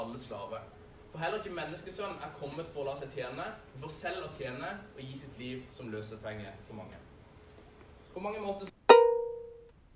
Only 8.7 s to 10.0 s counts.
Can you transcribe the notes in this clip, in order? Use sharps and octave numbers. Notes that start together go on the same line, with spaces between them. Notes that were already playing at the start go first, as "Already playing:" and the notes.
A#4 B4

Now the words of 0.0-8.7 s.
alle slave. For heller ikke menneskesønnen er kommet for å la seg tjene, men for selv å tjene og gi sitt liv som løsepenge for mange. På mange måter